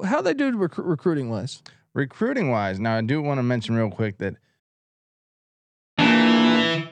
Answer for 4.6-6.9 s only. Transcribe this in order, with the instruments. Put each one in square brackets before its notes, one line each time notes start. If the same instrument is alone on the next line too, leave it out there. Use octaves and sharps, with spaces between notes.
[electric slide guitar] A#2 D4 [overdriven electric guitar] E3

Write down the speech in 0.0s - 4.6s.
How they do rec- recruiting wise? Recruiting wise, now I do want to mention real quick that